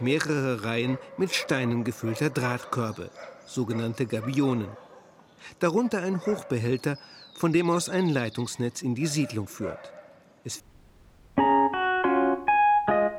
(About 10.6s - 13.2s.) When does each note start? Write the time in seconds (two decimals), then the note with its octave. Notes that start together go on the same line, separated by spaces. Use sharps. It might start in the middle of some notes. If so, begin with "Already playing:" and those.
11.38 C#4 G#4 A#5
11.74 F#4
12.04 C#4 F4 F#4 C#5 C6
12.48 G#5
12.88 G#3 F4 D#5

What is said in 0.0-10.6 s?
mehrere Reihen mit Steinen gefüllter Drahtkörbe, sogenannte Gabionen. Darunter ein Hochbehälter, von dem aus ein Leitungsnetz in die Siedlung führt. Es